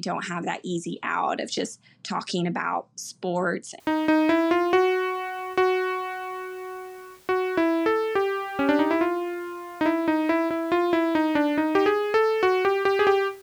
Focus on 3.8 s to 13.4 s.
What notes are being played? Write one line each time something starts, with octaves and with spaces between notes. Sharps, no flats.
D#4
D#4
E4
F4
F#4
F#4
F#4
E4
A4
G4
C#4
D4
D#4
E4
F4
D#4
E4
D#4
E4
E4
F4
E4
D#4
D4
D#4
G4
G#4
A4
F#4
G4
G4
G#4
G4